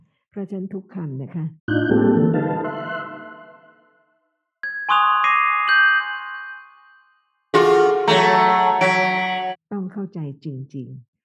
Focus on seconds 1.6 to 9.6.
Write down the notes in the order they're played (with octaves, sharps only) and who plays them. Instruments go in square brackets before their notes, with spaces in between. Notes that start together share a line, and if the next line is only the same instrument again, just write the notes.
[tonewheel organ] A2 D4 D#4 F4 F#6 G6
G3 G#3 A#3 C4 G4 A4
D3 E3 A#3 A4
D#4 B4 F5 A5
E5 C6 F#6
[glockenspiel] G#6
G#5 C6 C#6 D#6 F#6 F7
D6 A#6 C7 D#7
G6 F#7
[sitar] F4 F#4 [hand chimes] G#4 A4
[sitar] F#3 A3 [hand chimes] A#5
[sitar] F#3 [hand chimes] B6 D7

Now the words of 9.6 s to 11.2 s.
ต้องเข้าใจจริง ๆ